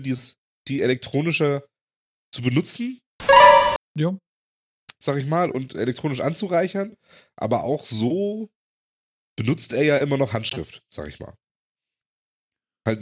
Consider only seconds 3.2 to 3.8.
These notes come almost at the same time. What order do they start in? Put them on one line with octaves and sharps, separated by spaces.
C#5 A#5 B5 D5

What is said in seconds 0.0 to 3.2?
dies, die elektronische zu benutzen,